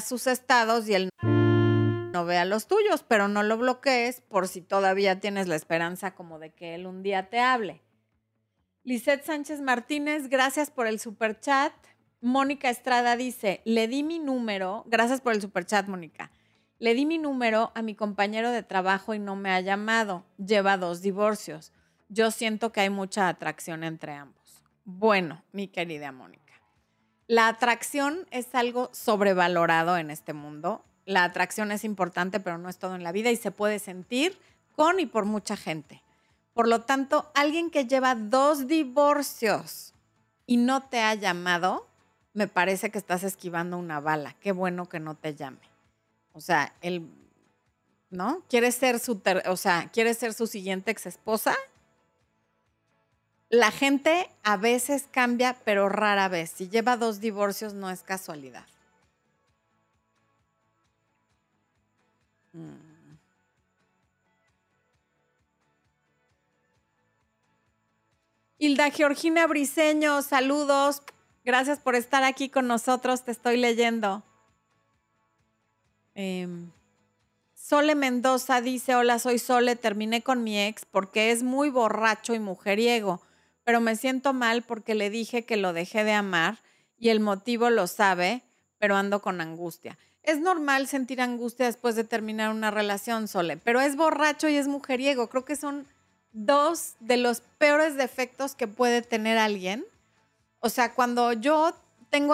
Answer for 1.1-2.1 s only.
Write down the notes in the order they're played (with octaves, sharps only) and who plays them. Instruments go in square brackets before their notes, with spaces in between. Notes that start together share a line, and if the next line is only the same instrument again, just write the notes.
[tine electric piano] A2 A3 D4 [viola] F4